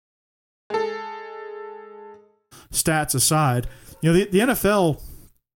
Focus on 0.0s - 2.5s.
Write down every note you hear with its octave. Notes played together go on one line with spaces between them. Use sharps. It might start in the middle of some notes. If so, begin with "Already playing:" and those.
G#3 A4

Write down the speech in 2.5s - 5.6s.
stats aside, you know, the, the NFL,